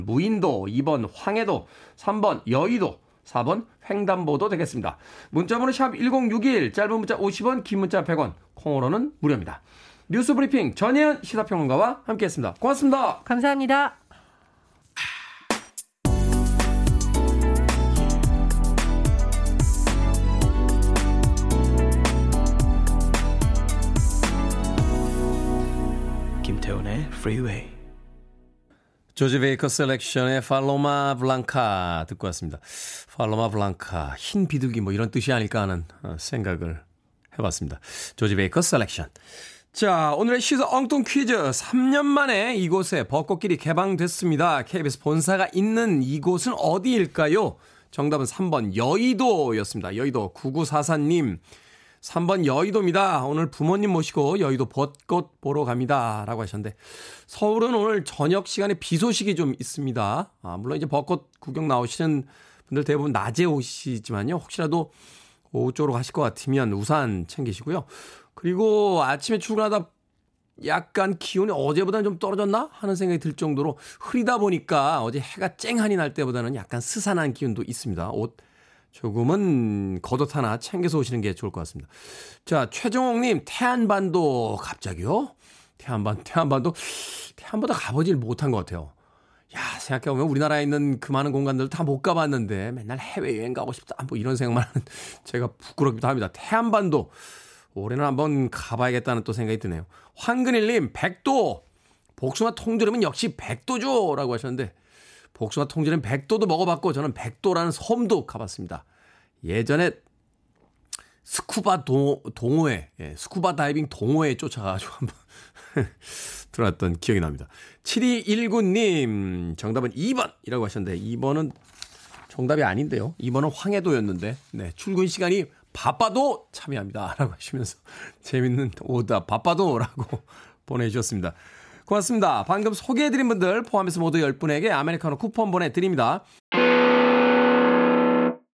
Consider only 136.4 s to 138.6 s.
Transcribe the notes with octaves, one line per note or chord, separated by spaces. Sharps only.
F3 B3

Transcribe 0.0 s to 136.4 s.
무인도, 2번 황해도, 3번 여의도, 4번 횡단보도 되겠습니다. 문자번호 샵 1061, 짧은 문자 50원, 긴 문자 100원, 콩으로는 무료입니다. 뉴스 브리핑 전혜연 시사평론가와 함께했습니다. 고맙습니다. 감사합니다. Freeway. 조지 베이커 셀렉션의 Paloma Blanca 듣고 왔습니다. Paloma Blanca, 흰 비둘기 뭐 이런 뜻이 아닐까 하는 어, 생각을 해봤습니다. 조지 베이커 셀렉션. 자, 오늘의 시사 엉뚱 퀴즈. 3년 만에 이곳에 벚꽃길이 개방됐습니다. KBS 본사가 있는 이곳은 어디일까요? 정답은 3번 여의도였습니다. 여의도 9944님 3번 여의도입니다. 오늘 부모님 모시고 여의도 벚꽃 보러 갑니다. 라고 하셨는데, 서울은 오늘 저녁 시간에 비 소식이 좀 있습니다. 아, 물론 이제 벚꽃 구경 나오시는 분들 대부분 낮에 오시지만요. 혹시라도 오후 쪽으로 가실 것 같으면 우산 챙기시고요. 그리고 아침에 출근하다 약간 기온이 어제보다는 좀 떨어졌나 하는 생각이 들 정도로 흐리다 보니까 어제 해가 쨍하니 날 때보다는 약간 스산한 기운도 있습니다. 옷 조금은 겉옷 하나 챙겨서 오시는 게 좋을 것 같습니다. 자, 최정옥님, 태안반도 갑자기요? 태안반, 태안반도, 태안반도 가보질 못한 것 같아요. 야, 생각해보면 우리나라에 있는 그 많은 공간들 다못 가봤는데 맨날 해외여행 가고 싶다. 뭐 이런 생각만 하는 제가 부끄럽기도 합니다. 태안반도. 올해는 한번 가봐야겠다는 또 생각이 드네요. 황근일님, 백도! 복숭아 통조림은 역시 백도죠! 라고 하셨는데, 복숭아 통조림 백도도 먹어봤고, 저는 백도라는 섬도 가봤습니다. 예전에 스쿠바 동, 동호회, 예, 스쿠바 다이빙 동호회에 쫓아가가지고 한번 들어왔던 기억이 납니다. 7219님, 정답은 2번이라고 하셨는데, 2번은 정답이 아닌데요. 2번은 황해도였는데, 네, 출근 시간이 바빠도 참여합니다. 라고 하시면서 재밌는 오다 바빠도 라고 보내주셨습니다. 고맙습니다. 방금 소개해드린 분들 포함해서 모두 10분에게 아메리카노 쿠폰 보내드립니다.